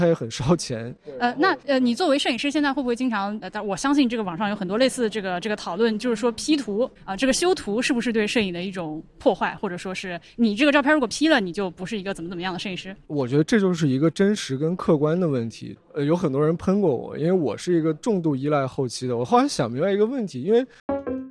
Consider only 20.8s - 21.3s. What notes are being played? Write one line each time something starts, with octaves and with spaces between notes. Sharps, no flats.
C#4
C4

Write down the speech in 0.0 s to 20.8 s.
它也很烧钱。呃，那呃，你作为摄影师，现在会不会经常？呃，但我相信这个网上有很多类似这个这个讨论，就是说 P 图啊，这个修图是不是对摄影的一种破坏，或者说是你这个照片如果 P 了，你就不是一个怎么怎么样的摄影师？我觉得这就是一个真实跟客观的问题。呃，有很多人喷过我，因为我是一个重度依赖后期的。我后来想明白一个问题，因为